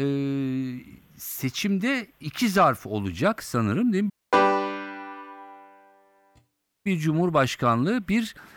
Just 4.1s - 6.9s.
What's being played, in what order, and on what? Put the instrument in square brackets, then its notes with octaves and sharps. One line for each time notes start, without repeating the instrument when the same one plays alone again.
[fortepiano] G3 D4 G4 B4